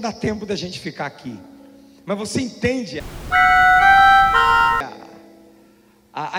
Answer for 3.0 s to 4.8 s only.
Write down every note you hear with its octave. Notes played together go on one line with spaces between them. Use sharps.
F#5 E6 G6 B6
G5
E6
A#4 C6 F6 F#6